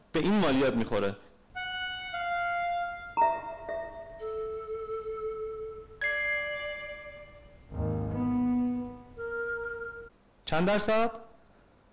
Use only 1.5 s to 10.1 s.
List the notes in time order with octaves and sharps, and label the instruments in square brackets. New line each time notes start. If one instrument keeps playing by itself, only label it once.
[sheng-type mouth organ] F#5
F5
[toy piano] E5 A#5
E5
[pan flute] A4
[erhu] D5 [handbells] G#6 C7
[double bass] G#1 D#2
B3
[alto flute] A#4